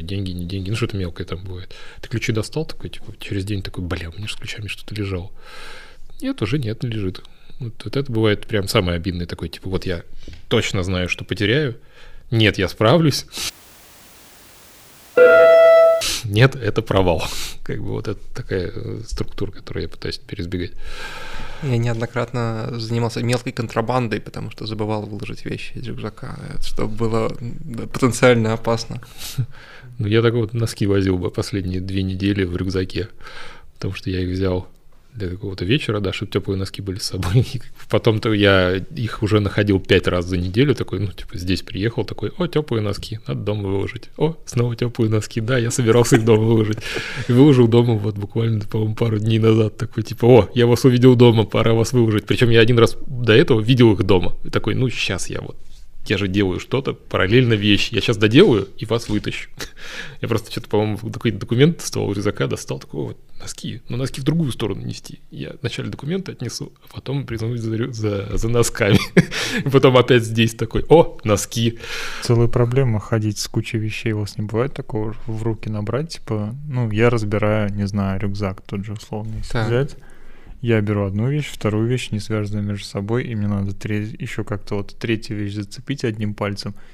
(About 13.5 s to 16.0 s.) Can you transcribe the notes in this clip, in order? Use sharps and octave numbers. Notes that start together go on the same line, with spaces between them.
B4 E5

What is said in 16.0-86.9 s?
нет, это провал. Как бы вот это такая э, структура, которую я пытаюсь теперь избегать. Я неоднократно занимался мелкой контрабандой, потому что забывал выложить вещи из рюкзака, что было потенциально опасно. Ну, я так вот носки возил бы последние две недели в рюкзаке, потому что я их взял для какого-то вечера, да, чтобы теплые носки были с собой. И потом-то я их уже находил пять раз за неделю, такой, ну, типа, здесь приехал, такой, о, теплые носки, надо дома выложить. О, снова теплые носки, да, я собирался их дома выложить. И выложил дома вот буквально, по-моему, пару дней назад, такой, типа, о, я вас увидел дома, пора вас выложить. Причем я один раз до этого видел их дома. И такой, ну, сейчас я вот я же делаю что-то, параллельно вещь. Я сейчас доделаю и вас вытащу. Я просто что-то, по-моему, такой документ с того рюкзака достал, такой, вот, носки. Но носки в другую сторону нести. Я вначале документы отнесу, а потом призовусь за, за, за носками. И потом опять здесь такой, о, носки. Целая проблема ходить с кучей вещей. У вас не бывает такого в руки набрать? Типа, ну, я разбираю, не знаю, рюкзак тот же условно, если взять я беру одну вещь, вторую вещь, не связанную между собой, и мне надо треть, еще как-то вот третью вещь зацепить одним пальцем.